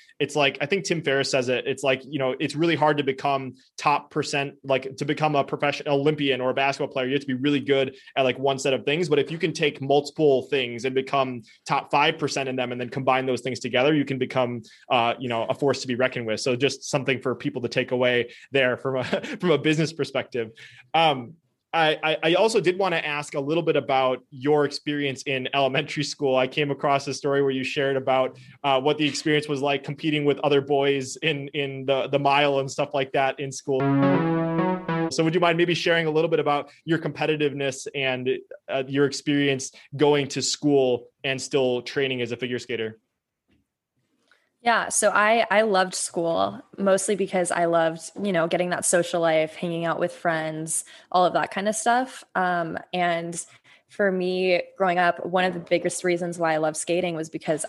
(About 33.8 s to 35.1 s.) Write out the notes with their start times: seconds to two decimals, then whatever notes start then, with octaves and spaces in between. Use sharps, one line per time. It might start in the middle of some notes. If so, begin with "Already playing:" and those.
Already playing: C#3
34.02 F#3
34.14 E3
34.58 F#3
34.88 E3